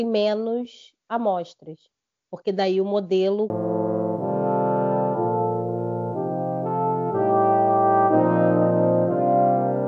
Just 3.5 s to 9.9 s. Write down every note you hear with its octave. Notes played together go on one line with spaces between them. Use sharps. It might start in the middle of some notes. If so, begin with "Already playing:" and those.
Already playing: A2 F3
C3 D#3 G3 F4 A4
A#2 F3 F4 A4
F4 A4
C3 F3 D#4 G4
F4 A4
A2 G3 D#4 G4
A#2 F3 C4 D#4
C4 D#4
C3 G3 D4 F4
A#3 D4